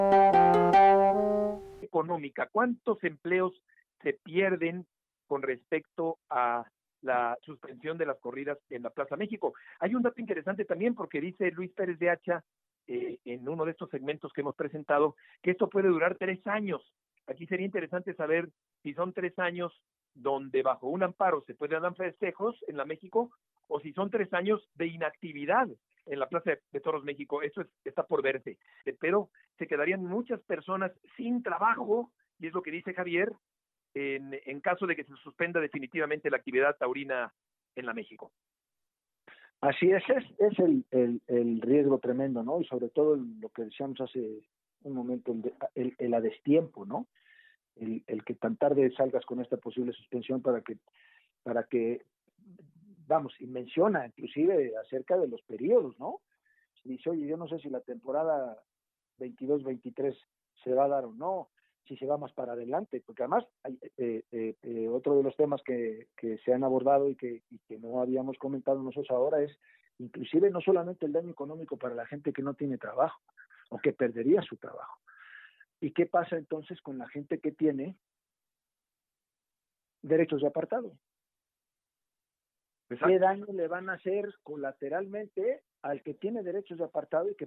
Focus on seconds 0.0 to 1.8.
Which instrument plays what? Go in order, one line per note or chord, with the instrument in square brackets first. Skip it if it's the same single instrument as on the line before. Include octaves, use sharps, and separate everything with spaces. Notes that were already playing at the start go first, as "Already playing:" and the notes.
Already playing: [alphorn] G3
[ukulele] G4
[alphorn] F3 [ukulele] G4
[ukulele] G#4
[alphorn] G3 [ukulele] G4
[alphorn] G#3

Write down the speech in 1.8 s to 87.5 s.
económica, cuántos empleos se pierden con respecto a la suspensión de las corridas en la Plaza México. Hay un dato interesante también porque dice Luis Pérez de Hacha eh, en uno de estos segmentos que hemos presentado que esto puede durar tres años. Aquí sería interesante saber si son tres años donde bajo un amparo se pueden dar festejos en la México o si son tres años de inactividad en la Plaza de Toros México. Eso está por verse. Pero se quedarían muchas personas sin trabajo, y es lo que dice Javier, en, en caso de que se suspenda definitivamente la actividad taurina en la México. Así es, es, es el, riesgo tremendo, ¿no? Y sobre todo lo que decíamos hace un momento, el, el, a destiempo, ¿no? El, el que tan tarde salgas con esta posible suspensión para que, para que, vamos, y menciona inclusive acerca de los periodos, ¿no? Dice, oye, yo no sé si la temporada 22-23 se va a dar o no, si se va más para adelante, porque además hay, eh, eh, eh, otro de los temas que, que se han abordado y que, y que no habíamos comentado nosotros ahora es inclusive no solamente el daño económico para la gente que no tiene trabajo o que perdería su trabajo. ¿Y qué pasa entonces con la gente que tiene derechos de apartado? ¿Qué daño le van a hacer colateralmente al que tiene derechos de apartado y que